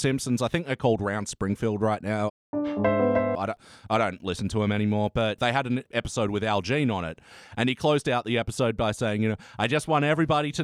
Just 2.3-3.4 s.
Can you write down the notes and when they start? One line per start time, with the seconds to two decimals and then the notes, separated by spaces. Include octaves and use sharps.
2.53 D4
2.77 G#2
2.84 C5 E5
2.99 B3
3.15 C5 E5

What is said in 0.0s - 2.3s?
Simpsons. I think they're called Round Springfield right now.